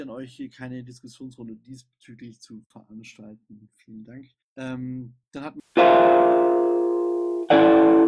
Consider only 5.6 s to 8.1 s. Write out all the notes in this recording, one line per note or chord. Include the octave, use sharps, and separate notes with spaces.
F4 G#4 A#4 C5 E5 F5
C#4 E4 A4 D5 F#5